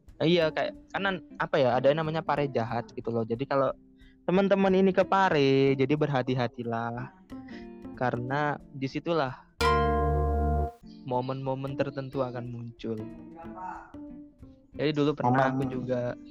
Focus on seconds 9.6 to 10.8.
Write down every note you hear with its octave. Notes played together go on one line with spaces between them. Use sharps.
D2 A#3 B5 C6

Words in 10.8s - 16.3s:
momen-momen tertentu akan muncul. Jadi dulu pernah aku Momen- juga